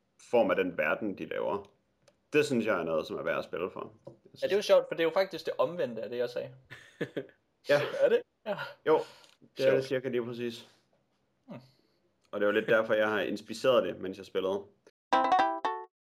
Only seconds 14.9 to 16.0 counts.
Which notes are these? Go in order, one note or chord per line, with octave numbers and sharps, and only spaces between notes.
C4 E4
E4
F#4
E4 G4
F#4 A4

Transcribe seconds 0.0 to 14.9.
form af den verden, de laver. Det synes jeg er noget, som er værd at spille for. Jeg ja, synes, det er jo sjovt, for det er jo faktisk det omvendte af det, jeg sagde. ja, Er det? Ja. jo, det er Sjovt. cirka lige præcis. Hmm. Og det var lidt derfor, jeg har inspiceret det, mens jeg spillede.